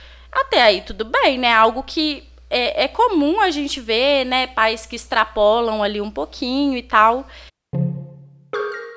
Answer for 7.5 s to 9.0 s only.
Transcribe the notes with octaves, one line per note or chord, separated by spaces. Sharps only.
C#3 F3
G#4 A#4 C#6 D6 F6 G6
F6 A#6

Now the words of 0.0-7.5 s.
Até aí tudo bem, né? Algo que é, é comum a gente ver, né? Pais que extrapolam ali um pouquinho e tal.